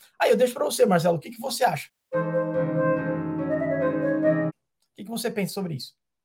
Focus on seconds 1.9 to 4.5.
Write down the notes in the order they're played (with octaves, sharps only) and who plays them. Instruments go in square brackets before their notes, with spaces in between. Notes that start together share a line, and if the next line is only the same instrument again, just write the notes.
[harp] E3 G#3 D#4 A4 [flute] C5
[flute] C5
[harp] C#2 C3 D#3 G#3 [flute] C5
[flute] C5
[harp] F#2 D#3 A3 D#4 G#4
[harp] F#3 C#4 E4 [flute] C#5
[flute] D#5
E5
C#5
[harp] D#3 G#3 D#4 G#4 [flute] C5
[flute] C#5
[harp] C3 E3 C4 E4 G#4 [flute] D#5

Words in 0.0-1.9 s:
Aí eu deixo para você, Marcelo, o que, que você acha?